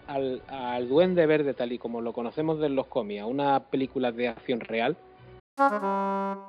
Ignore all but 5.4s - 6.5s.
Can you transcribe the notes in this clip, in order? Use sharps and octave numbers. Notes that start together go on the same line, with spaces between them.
C#4
G#3
G3